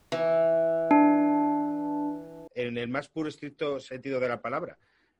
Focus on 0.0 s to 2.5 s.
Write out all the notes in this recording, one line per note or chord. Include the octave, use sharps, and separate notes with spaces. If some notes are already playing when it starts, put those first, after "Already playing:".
E3
D4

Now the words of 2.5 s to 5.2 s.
en el más puro estricto sentido de la palabra.